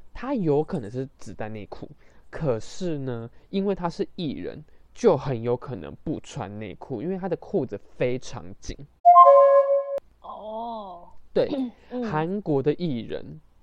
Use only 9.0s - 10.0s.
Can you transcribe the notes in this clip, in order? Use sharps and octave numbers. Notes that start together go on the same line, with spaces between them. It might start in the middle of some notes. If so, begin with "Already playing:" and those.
F5
C6
C#5